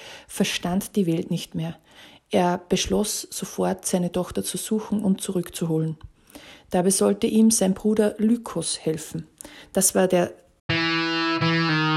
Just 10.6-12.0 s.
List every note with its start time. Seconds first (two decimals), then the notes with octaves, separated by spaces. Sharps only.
10.70 E3
11.42 E3
11.69 D#3